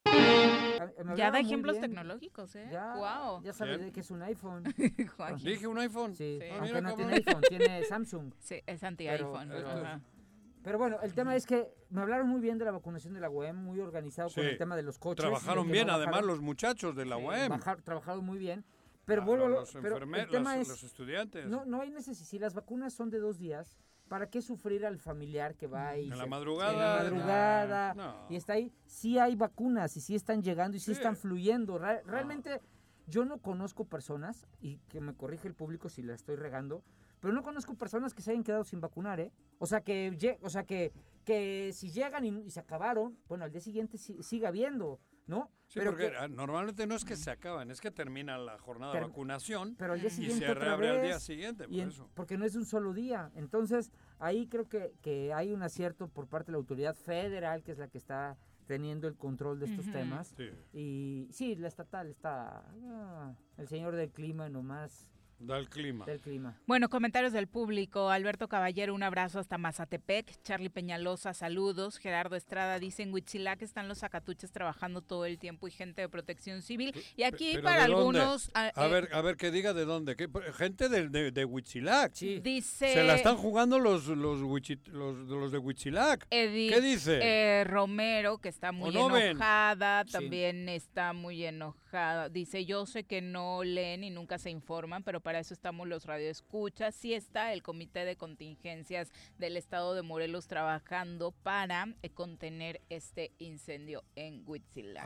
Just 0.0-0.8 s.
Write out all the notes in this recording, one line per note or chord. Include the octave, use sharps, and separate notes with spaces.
G#4
D4
A#3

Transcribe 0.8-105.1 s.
a- Ya da ejemplos bien. tecnológicos, ¿eh? Ya, wow. ya sabes Bien. que es un iPhone. Dije un iPhone. Sí, Ah, aunque no cabrón. tiene iPhone, tiene Samsung. Sí, es anti Pero- bueno, el tema es que me hablaron muy bien de la vacunación de la UEM, muy organizado con el tema de los coches. Trabajaron bien, no además, los muchachos de la Sí, UEM. bajar- trabajaron muy bien. Pero Ah, vuelvo los pero el enfermeros, tema los- es, los estudiantes. No, no hay necesidad. Si las vacunas son de dos días, ¿para qué sufrir al familiar que va y En la madrugada, en la madrugada no. y está ahí? Sí hay vacunas y sí están llegando y sí, Sí. están fluyendo. Re- realmente yo no conozco personas y que me corrige el público si la estoy regando. Pero no conozco personas que se hayan quedado sin vacunar, ¿eh? O sea, que, o sea, que, que si llegan y, y se acabaron, bueno, al día siguiente si- siga habiendo, ¿no? Sí, pero porque que- ah, normalmente no es que se acaban, es que termina la jornada Pero- de vacunación pero al día y siguiente se otra reabre al día siguiente, por y en- eso. porque no es un solo día. Entonces, ahí creo que, que hay un acierto por parte de la autoridad federal, que es la que está teniendo el control de estos temas. Sí. Y sí, la estatal está... ah, el señor del clima nomás... Clima. Del clima. Bueno, comentarios del público. Alberto Caballero, un abrazo hasta Mazatepec. Charlie Peñalosa, saludos. Gerardo Estrada dice, en Huitzilac están los zacatuches trabajando todo el tiempo y gente de protección civil. Y aquí Pero para algunos... ah, A eh, ver, a ver, que diga de dónde. ¿Qué? Gente de, de, de Huitzilac. Dice... Se la están jugando los, los, Huichi- los, los de Huitzilac. Edith, ¿Qué dice? eh, Romero, que está muy enojada, Sí. también está muy enojada. Dice, yo sé que no leen y nunca se informan, pero para eso estamos los radioescuchas. Sí está el Comité de Contingencias del Estado de Morelos trabajando para eh, contener este incendio en Huitzilac.